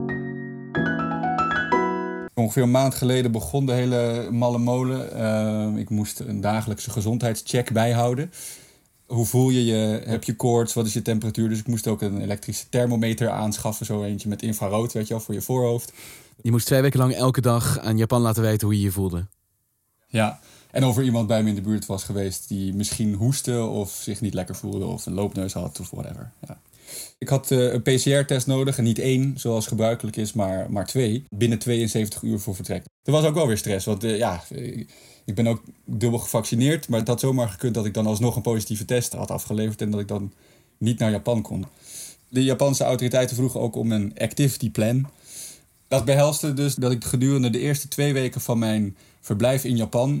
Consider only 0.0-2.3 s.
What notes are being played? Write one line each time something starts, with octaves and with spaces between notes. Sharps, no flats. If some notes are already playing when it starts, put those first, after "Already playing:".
Already playing: C#3 F#3 A#3
A#6
E3 A#3 C#4 E4 G#6
F#6
E6
G#5
F#5
E6
G#6
F#6
F#3 B3 E4 B5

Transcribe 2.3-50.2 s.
Ongeveer een maand geleden begon de hele malle molen. Uh, ik moest een dagelijkse gezondheidscheck bijhouden. Hoe voel je je? Heb je koorts? Wat is je temperatuur? Dus ik moest ook een elektrische thermometer aanschaffen. Zo eentje met infrarood, weet je wel, voor je voorhoofd. Je moest twee weken lang elke dag aan Japan laten weten hoe je je voelde. Ja, en of er iemand bij me in de buurt was geweest die misschien hoestte of zich niet lekker voelde of een loopneus had of whatever. Ja. Ik had uh, een PCR-test nodig en niet één, zoals gebruikelijk is, maar, maar twee. Binnen 72 uur voor vertrek. Er was ook wel weer stress, want uh, ja, ik ben ook dubbel gevaccineerd. Maar het had zomaar gekund dat ik dan alsnog een positieve test had afgeleverd en dat ik dan niet naar Japan kon. De Japanse autoriteiten vroegen ook om een activity plan. Dat behelste dus dat ik gedurende de eerste twee weken van mijn verblijf in Japan